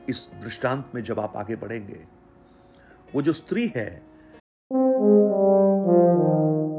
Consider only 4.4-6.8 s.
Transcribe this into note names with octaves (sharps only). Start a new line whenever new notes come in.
C4
G#3
G3
F3
D#3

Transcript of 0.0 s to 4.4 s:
इस दृष्टांत में जब आप आगे बढ़ेंगे, वो जो स्त्री है,